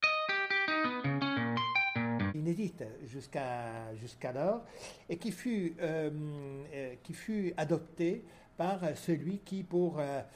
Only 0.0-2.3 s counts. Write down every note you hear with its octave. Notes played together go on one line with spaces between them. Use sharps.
D#5
G4
G4
D#4
B3
C#3
C#4
A#2
C6
G5
A#2
G2